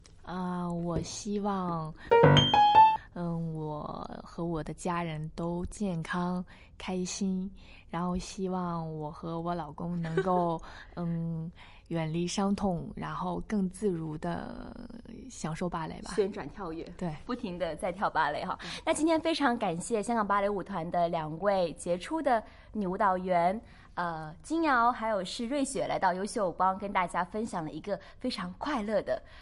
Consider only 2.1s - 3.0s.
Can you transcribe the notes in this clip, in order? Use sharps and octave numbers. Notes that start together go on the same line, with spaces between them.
A#4
G1
G7
G#5
A5